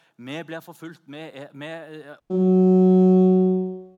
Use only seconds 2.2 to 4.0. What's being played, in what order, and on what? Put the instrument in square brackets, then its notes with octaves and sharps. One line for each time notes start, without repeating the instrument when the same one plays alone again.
[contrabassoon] F#3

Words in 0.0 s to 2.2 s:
vi blir forfulgt, vi er, vi,